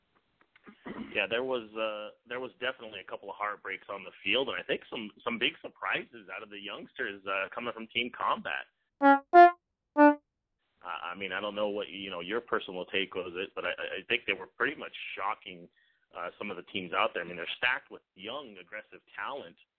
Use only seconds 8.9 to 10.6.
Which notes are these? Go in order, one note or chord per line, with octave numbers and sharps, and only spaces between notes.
C#4
F4
D4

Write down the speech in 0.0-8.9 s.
Yeah, there was uh, there was definitely a couple of heartbreaks on the field, and I think some some big surprises out of the youngsters uh, coming from Team Combat.